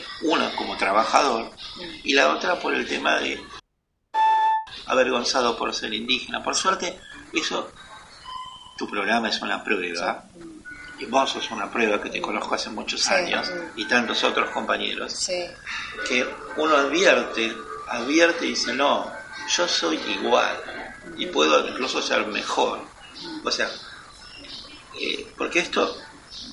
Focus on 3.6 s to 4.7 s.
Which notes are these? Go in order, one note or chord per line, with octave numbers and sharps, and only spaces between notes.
A5